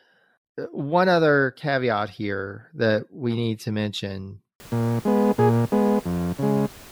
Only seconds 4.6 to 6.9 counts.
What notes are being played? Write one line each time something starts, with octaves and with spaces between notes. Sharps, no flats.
A#2
G#3 B3
A#2 G#4
G#3 B3
F2
C#3 G#3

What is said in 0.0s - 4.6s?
uh, one other caveat here that we need to mention,